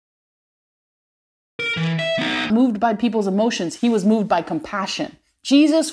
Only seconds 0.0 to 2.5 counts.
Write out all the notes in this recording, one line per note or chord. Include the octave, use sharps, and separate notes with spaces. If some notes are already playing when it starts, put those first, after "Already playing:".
A#4
E3
E5
B3 D#4